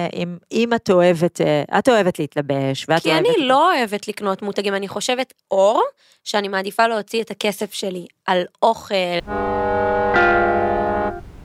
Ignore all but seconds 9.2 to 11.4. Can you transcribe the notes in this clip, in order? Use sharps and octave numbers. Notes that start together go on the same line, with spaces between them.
G2 G#3
F4 G4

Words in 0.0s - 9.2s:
אם, אם את אוהבת, אה, את אוהבת להתלבש, ואת כי אוהבת... אני לא אוהבת לקנות מותגים, אני חושבת אור, שאני מעדיפה להוציא את הכסף שלי על אוכל